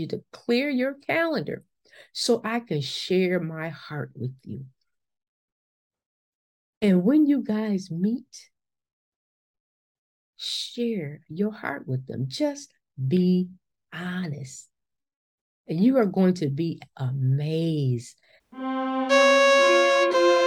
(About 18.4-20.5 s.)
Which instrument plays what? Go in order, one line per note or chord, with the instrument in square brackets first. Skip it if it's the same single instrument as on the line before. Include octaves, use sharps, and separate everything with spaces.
[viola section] C4
[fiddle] C#5
[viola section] F4
[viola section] F4 [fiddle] C5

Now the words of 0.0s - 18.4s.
you to clear your calendar so I can share my heart with you. And when you guys meet, share your heart with them. Just be honest. And you are going to be amazed